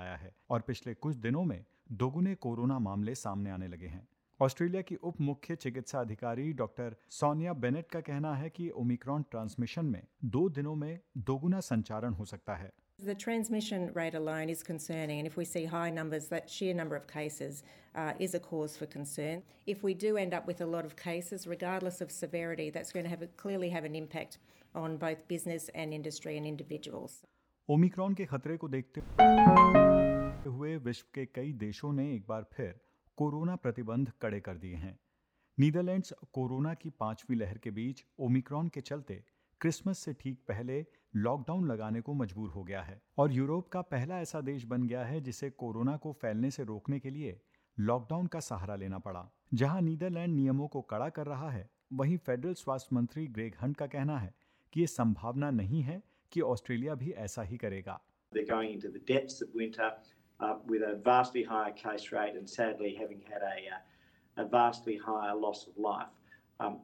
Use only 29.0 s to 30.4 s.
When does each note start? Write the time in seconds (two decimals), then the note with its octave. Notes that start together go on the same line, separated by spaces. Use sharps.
29.18 A3 F#5
29.37 G#5
29.46 F#3
29.56 C6
29.74 C#3 D#5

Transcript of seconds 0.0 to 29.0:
आया है और पिछले कुछ दिनों में दोगुने कोरोना मामले सामने आने लगे हैं। ऑस्ट्रेलिया की उप मुख्य चिकित्सा अधिकारी डॉक्टर सोनिया बेनेट का कहना है कि ओमिक्रॉन ट्रांसमिशन में दो दिनों में दोगुना संचारण हो सकता है। The transmission rate alone is concerning, and if we see high numbers, that sheer number of cases uh, is a cause for concern. If we do end up with a lot of cases, regardless of severity, that's going to have a, clearly have an impact on both business and industry and individuals. Omicron के खतरे को देखते